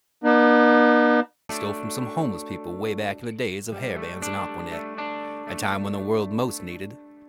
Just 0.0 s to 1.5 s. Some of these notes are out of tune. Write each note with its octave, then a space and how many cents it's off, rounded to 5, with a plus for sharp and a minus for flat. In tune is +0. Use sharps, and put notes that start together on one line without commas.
B3 -45 D#4 -40